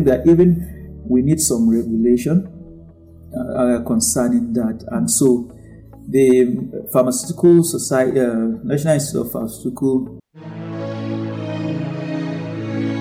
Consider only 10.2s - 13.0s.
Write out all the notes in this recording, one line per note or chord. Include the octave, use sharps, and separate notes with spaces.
A2 D#3 E3 D#4
C#4 C#5
A2 E3
D#4 D#5
C#3 E3
D#4 D#5
A2 E3
C#4 C#5